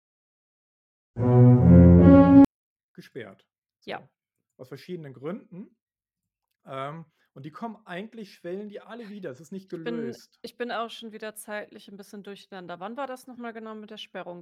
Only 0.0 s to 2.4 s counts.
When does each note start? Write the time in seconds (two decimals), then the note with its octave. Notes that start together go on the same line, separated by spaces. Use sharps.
1.20 B2
1.64 F2
2.02 C#4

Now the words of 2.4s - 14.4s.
gesperrt, Ja. so, aus verschiedenen Gründen. Ähm, und die kommen eigentlich schwellen die alle wieder. Es ist nicht Ich bin gelöst. ich bin auch schon wieder zeitlich 'n bisschen durcheinander. Wann war das noch mal genau mit der Sperrung?